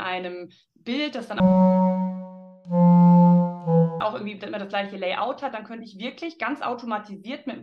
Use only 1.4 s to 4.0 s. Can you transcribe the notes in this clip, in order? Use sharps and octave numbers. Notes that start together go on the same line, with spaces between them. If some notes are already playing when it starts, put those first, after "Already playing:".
Already playing: F#3
F3
E3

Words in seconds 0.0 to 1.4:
einem Bild, das dann